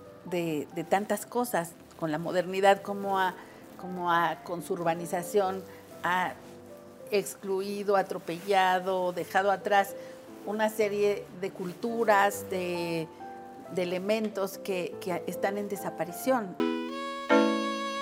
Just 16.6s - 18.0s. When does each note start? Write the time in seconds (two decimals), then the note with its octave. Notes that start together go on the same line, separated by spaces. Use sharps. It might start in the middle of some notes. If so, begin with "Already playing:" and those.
Already playing: B3 E4 G#4 B4
16.90 C#5
17.29 A3 C#4 E4 B4 C#5 D5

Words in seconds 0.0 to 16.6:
de, tantas cosas, con la modernidad como, a, como a, con su urbanización ha excluido, atropellado, dejado atrás una serie de culturas, de, elementos que, están en desaparición.